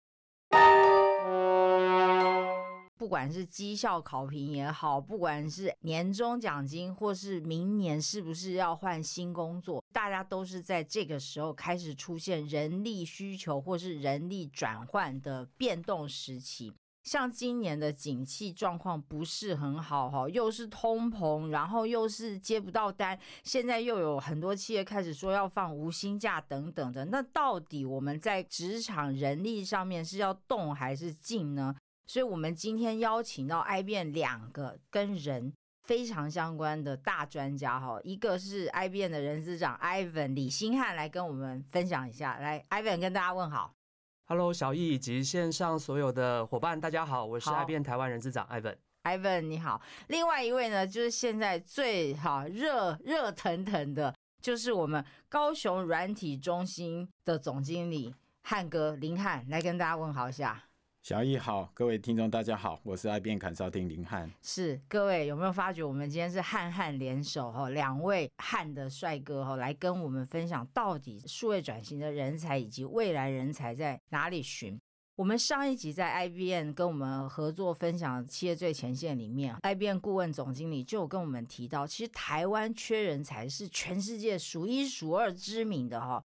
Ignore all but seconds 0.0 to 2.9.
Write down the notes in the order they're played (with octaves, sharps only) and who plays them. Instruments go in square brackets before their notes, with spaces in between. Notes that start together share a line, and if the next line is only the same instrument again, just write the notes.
[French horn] G4 [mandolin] D#5 F#5 A5 [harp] A#5
[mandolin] D5
[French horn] F#3
[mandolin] C6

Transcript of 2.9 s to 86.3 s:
不管是绩效考评也好，不管是年终奖金，或是明年是不是要换新工作，大家都是在这个时候开始出现人力需求或是人力转换的变动时期。像今年的景气状况不是很好哈，又是通膨，然后又是接不到单，现在又有很多企业开始说要放无薪假等等的。那到底我们在职场人力上面是要动还是静呢？所以，我们今天邀请到 IBM 两个跟人非常相关的大专家哈，一个是 IBM 的人资长 Ivan 李新汉来跟我们分享一下。来，Ivan 跟大家问好。Hello，小易以及线上所有的伙伴，大家好，我是 IBM 台湾人资长 Ivan。Ivan 你好，另外一位呢，就是现在最好热热腾腾的，就是我们高雄软体中心的总经理汉哥林汉，来跟大家问好一下。小易好，各位听众大家好，我是 IBM 砍烧亭林汉。是各位有没有发觉我们今天是汉汉联手哈，两位汉的帅哥哈，来跟我们分享到底数位转型的人才以及未来人才在哪里寻？我们上一集在 IBM 跟我们合作分享企业最前线里面，IBM 顾问总经理就跟我们提到，其实台湾缺人才是全世界数一数二知名的哈。